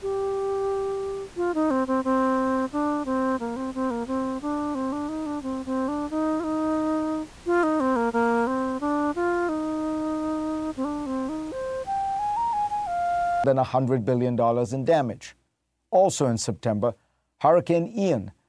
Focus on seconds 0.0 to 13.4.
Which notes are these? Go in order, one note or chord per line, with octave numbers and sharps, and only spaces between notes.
G4
F4
D#4
C4
C4
C4
D4
C4
A#3
C4
C4
A#3
C4
D4
C4
D4
D#4
D4
C4
C4
D4
D#4
F4
D#4
F4
D#4
C4
A#3
A#3
C4
D4
F4
D#4
C4
D4
C4
D#4
C5
G5
G#5
A#5
G#5
G#5
F5